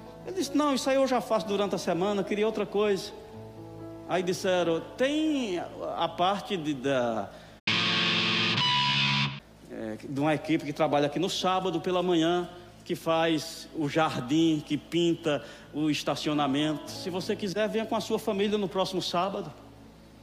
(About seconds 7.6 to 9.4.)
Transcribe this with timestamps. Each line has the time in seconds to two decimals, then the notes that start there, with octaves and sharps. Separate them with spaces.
7.68 A2 F3
8.57 C#2 B5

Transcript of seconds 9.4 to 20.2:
é, de uma equipe que trabalha aqui no sábado pela manhã, que faz o jardim, que pinta o estacionamento. Se você quiser, venha com a sua família no próximo sábado.